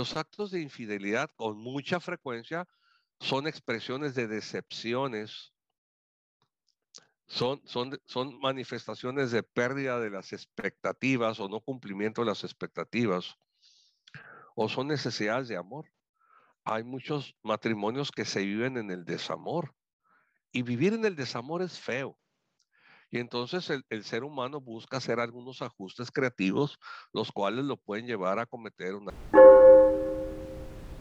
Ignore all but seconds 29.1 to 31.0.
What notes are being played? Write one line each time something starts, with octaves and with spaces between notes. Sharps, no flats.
D#4 G4 C5